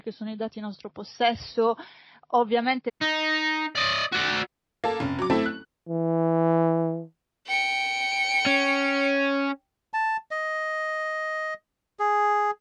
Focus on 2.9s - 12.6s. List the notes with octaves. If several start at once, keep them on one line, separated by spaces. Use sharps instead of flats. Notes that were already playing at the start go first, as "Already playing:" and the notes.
D#4
D5 D#5
F#4 D5
A#3 A4
F1 C#4
F#3 D6
A3 C4 E4 A4
F#6
E3
G5 C#7
C#4
A5
D#5
G#4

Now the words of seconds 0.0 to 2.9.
che sono i dati in nostro possesso, ovviamente